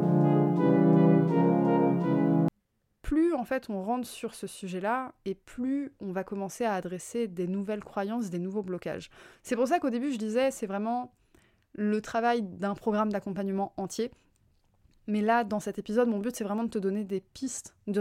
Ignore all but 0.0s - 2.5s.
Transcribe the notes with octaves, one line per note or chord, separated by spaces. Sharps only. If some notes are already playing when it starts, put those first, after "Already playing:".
Already playing: D3 F3 G#3
G#4
C#3 E3 G3 B4
B4
C#3 F3 G#3 A#4
A#4
C#3 E3 G#3 B4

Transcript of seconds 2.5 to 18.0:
plus en fait on rentre sur ce sujet-là et plus on va commencer à adresser des nouvelles croyances, des nouveaux blocages. C'est pour ça qu'au début je disais c'est vraiment le travail d'un programme d'accompagnement entier. Mais là, dans cet épisode, mon but c'est vraiment de te donner des pistes de